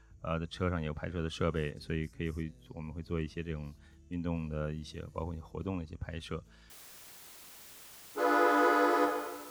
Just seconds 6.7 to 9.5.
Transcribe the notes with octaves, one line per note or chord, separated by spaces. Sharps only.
D4 F4 G#4 A4 B4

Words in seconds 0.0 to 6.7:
呃，在车上也有拍摄的设备，所以可以会我们会做一些这种运动的一些，包括一些活动的一些拍摄，